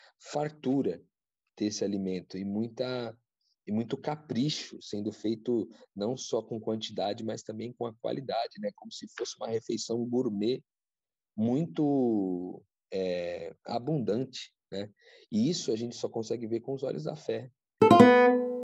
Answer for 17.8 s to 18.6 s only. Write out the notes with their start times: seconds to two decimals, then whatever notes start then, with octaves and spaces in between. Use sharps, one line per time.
17.82 A4
17.91 F4
17.99 B3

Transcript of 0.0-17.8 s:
fartura desse alimento e muita e muito capricho sendo feito não só com quantidade, mas também com a qualidade, né? Como se fosse uma refeição gourmet muito é, abundante, né? E isso a gente só consegue ver com os olhos da fé.